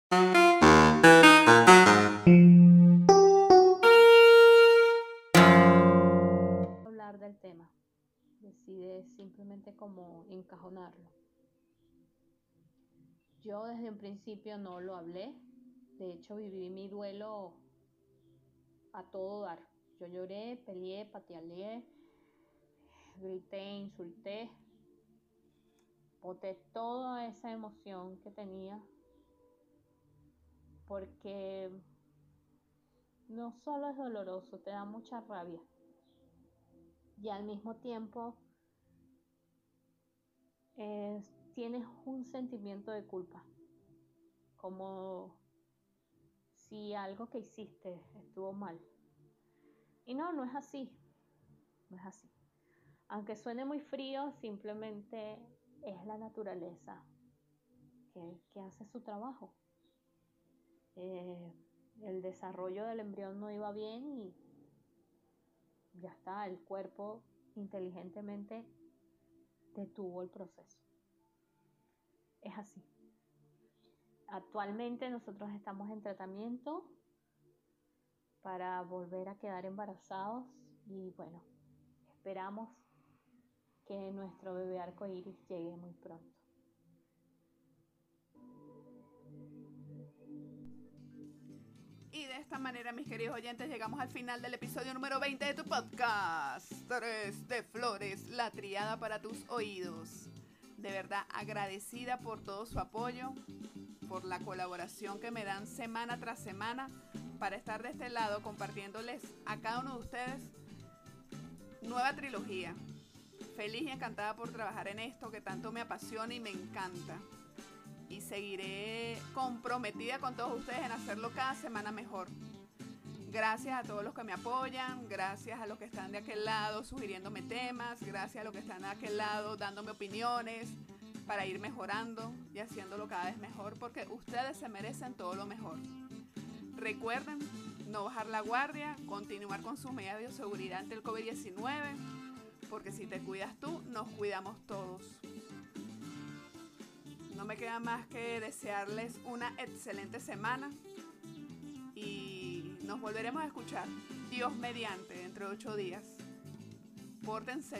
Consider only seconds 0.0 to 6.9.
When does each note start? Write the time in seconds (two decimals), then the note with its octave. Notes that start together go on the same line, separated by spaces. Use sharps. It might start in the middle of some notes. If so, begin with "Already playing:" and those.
0.12 F#3
0.34 F4
0.62 D#2
1.04 E3
1.23 D#4
1.47 A#2
1.67 F#3
1.86 G#2
2.27 F3
3.09 G4
3.50 F#4
3.83 A#4
5.35 F#2 F3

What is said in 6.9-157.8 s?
hablar del tema, decide simplemente como encajonarlo. Yo desde un principio no lo hablé, de hecho viví mi duelo a todo dar. Yo lloré, peleé, patealé, grité, insulté, boté toda esa emoción que tenía porque no solo es doloroso, te da mucha rabia y al mismo tiempo es tienes un sentimiento de culpa, como si algo que hiciste estuvo mal. Y no, no es así, no es así. Aunque suene muy frío, simplemente es la naturaleza que, hace su trabajo. Eh, el desarrollo del embrión no iba bien y ya está, el cuerpo inteligentemente detuvo el proceso es así. Actualmente nosotros estamos en tratamiento para volver a quedar embarazados y bueno, esperamos que nuestro bebé arcoíris llegue muy pronto. Y de esta manera, mis queridos oyentes, llegamos al final del episodio número 20 de tu podcast. Tres de flores, la triada para tus oídos. De verdad, agradecida por todo su apoyo, por la colaboración que me dan semana tras semana para estar de este lado compartiéndoles a cada uno de ustedes nueva trilogía. Feliz y encantada por trabajar en esto que tanto me apasiona y me encanta y seguiré comprometida con todos ustedes en hacerlo cada semana mejor. Gracias a todos los que me apoyan, gracias a los que están de aquel lado sugiriéndome temas, gracias a los que están de aquel lado dándome opiniones para ir mejorando y haciéndolo cada vez mejor porque ustedes se merecen todo lo mejor. Recuerden no bajar la guardia, continuar con sus medidas de seguridad ante el COVID-19, porque si te cuidas tú, nos cuidamos todos. No me queda más que desearles una excelente semana y nos volveremos a escuchar. Dios mediante, dentro de ocho días. Pórtense